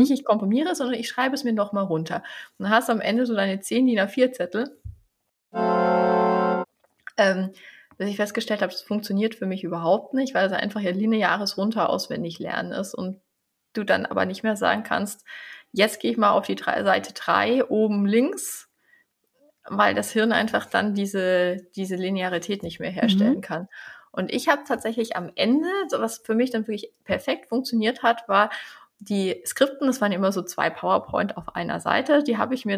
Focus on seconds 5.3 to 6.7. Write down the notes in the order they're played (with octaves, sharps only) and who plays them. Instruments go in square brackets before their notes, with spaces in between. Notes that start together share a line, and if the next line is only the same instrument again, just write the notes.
[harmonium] F#3 A3 C4 A4 C5 F5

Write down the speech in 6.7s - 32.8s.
Ähm, bis ich festgestellt habe, das funktioniert für mich überhaupt nicht, weil es einfach ja lineares runter auswendig lernen ist und du dann aber nicht mehr sagen kannst, jetzt gehe ich mal auf die drei, Seite 3 oben links, weil das Hirn einfach dann diese, diese Linearität nicht mehr herstellen mhm. kann. Und ich habe tatsächlich am Ende, so was für mich dann wirklich perfekt funktioniert hat, war die Skripten, das waren immer so zwei PowerPoint auf einer Seite, die habe ich mir